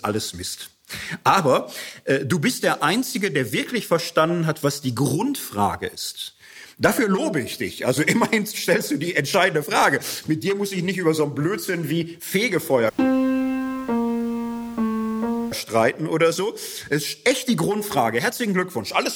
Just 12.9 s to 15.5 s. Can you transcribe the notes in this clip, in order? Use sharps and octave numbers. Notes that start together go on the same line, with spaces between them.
C4
A#3
A3
A#3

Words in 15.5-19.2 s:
streiten oder so. Es ist echt die Grundfrage. Herzlichen Glückwunsch. Alles